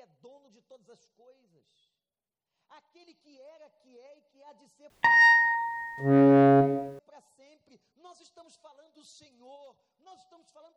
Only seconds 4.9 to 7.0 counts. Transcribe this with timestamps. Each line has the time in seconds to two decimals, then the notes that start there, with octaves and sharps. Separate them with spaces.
5.04 A#5
6.00 C#3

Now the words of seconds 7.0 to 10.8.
para sempre. Nós estamos falando do Senhor, nós estamos falando